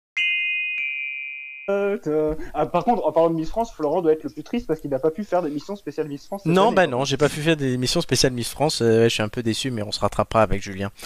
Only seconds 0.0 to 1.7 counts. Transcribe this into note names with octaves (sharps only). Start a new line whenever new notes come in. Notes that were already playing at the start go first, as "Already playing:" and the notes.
C7 D#7 F7 F#7
D7